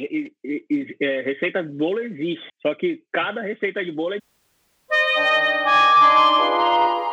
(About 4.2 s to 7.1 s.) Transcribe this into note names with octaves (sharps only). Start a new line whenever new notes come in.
C5 D#5
D#3 D4 G5
G#5 D6
D4 D#4 A5 C6
F4 G#4 B4
A#5